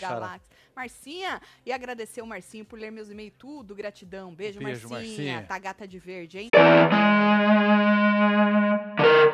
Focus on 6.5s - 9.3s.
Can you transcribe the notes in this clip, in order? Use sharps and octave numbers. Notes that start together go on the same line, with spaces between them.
E3 D5
G#3
D3 A#4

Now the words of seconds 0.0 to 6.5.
Galáxias. Marcinha, e agradecer o Marcinho por ler meus e-mails tudo, gratidão. Beijo, Beijo, Marcinha. Marcinha. Tá gata de verde, hein?